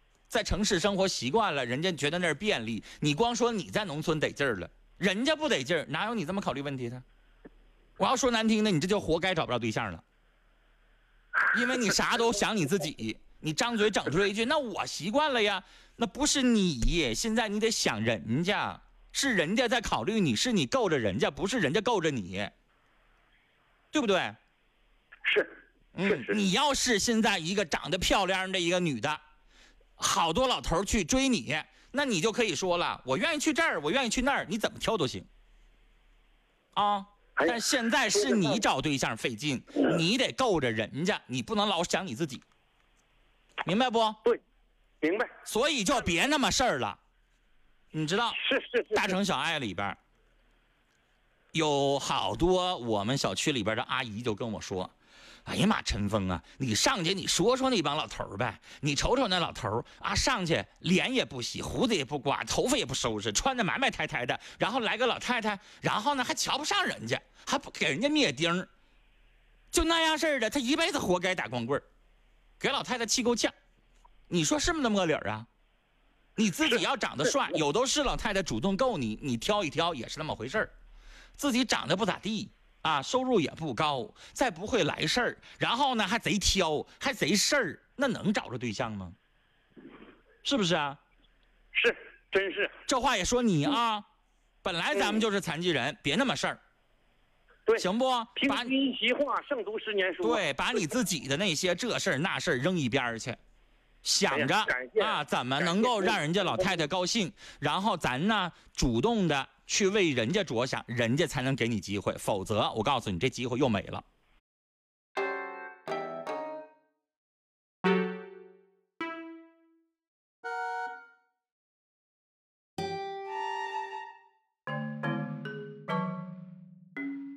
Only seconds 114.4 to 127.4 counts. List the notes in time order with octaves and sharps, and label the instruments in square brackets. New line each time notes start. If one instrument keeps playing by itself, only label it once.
[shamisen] G3 C#4 G4 [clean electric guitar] F#4 A4 C5
[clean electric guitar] E2 E5 [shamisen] G3 D#4 G5
[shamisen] D3 C#4 [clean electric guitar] D#4
[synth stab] F#3 F#4 G4 A4
E4
[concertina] A#4 F#5
[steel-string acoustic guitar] G4
[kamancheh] A5 A#5
[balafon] D3 A3 D5
D3 D#3 G#3 B3 E4
G#4
D#3 E3 F#3 B4 A5 C#6
C#4